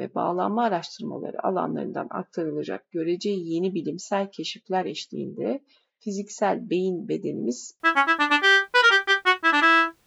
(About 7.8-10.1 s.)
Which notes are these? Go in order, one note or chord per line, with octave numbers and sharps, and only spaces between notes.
E4
C#4
E4
D4
D4
G4
B4
A#4
G4
G4
F#4
E4
D4
E4